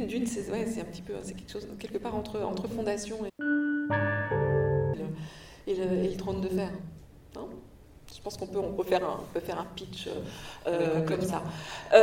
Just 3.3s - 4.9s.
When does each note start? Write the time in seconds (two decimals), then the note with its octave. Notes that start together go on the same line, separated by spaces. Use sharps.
3.39 D4 F#6
3.90 G#2 D5 A#5 D6 G#6 A6
4.31 D2 G2 C#3 G4 A4 C5